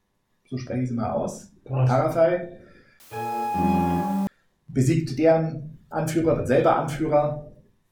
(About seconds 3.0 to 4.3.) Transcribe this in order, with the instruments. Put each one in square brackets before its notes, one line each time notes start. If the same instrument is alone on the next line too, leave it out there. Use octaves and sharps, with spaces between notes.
[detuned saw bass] A#2 [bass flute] A4 [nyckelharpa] G#5
[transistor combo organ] F2 [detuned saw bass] G3 [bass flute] C#4